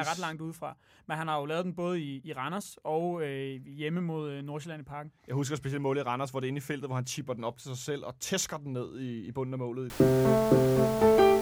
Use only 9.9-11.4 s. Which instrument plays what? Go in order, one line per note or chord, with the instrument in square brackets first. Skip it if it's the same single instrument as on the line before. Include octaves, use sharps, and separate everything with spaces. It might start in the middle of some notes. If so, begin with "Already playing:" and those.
[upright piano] C3
A3
C3
A3
A3 A4 A5
G4 G5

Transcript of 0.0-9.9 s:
ret langt udefra. Men han har jo lavet den både i, i Randers og øh, hjemme mod øh, Nordsjælland i parken. jeg husker specielt målet i Randers, hvor det er inde i feltet, hvor han chipper den op til sig selv og tæsker den ned i, i bunden af målet i